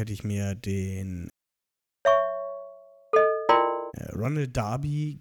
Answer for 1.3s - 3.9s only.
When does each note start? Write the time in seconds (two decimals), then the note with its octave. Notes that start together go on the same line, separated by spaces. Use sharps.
2.05 C#5 E5 C#6
3.13 A4 D#5
3.49 E4 F4 A#4 D5 G5 C6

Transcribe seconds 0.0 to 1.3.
hätte ich mir den